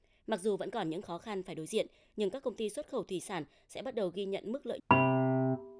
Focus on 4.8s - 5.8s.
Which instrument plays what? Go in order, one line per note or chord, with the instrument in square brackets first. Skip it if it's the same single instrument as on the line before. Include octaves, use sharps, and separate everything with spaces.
[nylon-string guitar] C3 [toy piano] B5